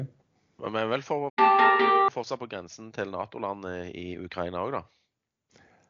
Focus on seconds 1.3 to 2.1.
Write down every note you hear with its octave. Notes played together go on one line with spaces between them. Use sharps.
G4 A5
A#4 A5
G4 G5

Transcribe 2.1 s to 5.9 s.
fortsatt på grensen til Nato-land i Ukraina òg, da?